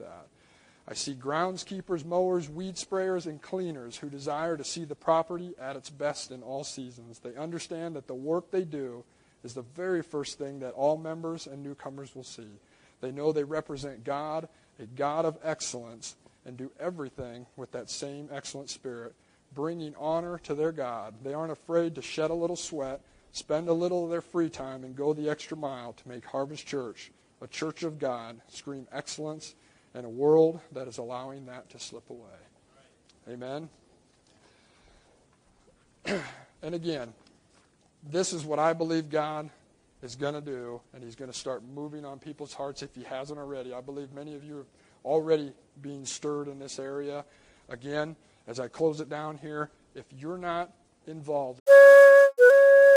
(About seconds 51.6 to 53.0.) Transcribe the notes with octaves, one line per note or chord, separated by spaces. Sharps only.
C#5
B4
C#5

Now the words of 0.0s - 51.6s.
that. I see groundskeepers, mowers, weed sprayers, and cleaners who desire to see the property at its best in all seasons. They understand that the work they do is the very first thing that all members and newcomers will see. They know they represent God a God of excellence, and do everything with that same excellent spirit, bringing honor to their God. They aren't afraid to shed a little sweat, spend a little of their free time, and go the extra mile to make Harvest Church a church of God, scream excellence in a world that is allowing that to slip away. Amen. and again, this is what I believe God is going to do, and he's going to start moving on people's hearts if he hasn't already. I believe many of you are already being stirred in this area. Again, as I close it down here, if you're not involved